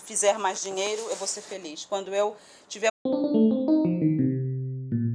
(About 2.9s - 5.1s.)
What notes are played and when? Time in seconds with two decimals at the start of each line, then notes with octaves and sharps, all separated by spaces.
3.05 C4
3.13 D4
3.24 D4
3.34 A3
3.51 C4
3.68 D#4
3.85 F3
4.02 D#3
4.19 C3
4.92 A#2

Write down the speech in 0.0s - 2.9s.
fizer mais dinheiro, eu vou ser feliz. Quando eu tiver